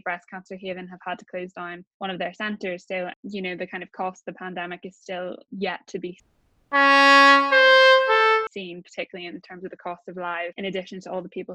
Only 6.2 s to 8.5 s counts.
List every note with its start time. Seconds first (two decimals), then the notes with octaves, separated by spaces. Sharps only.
6.74 C#4
7.53 C5
8.09 A4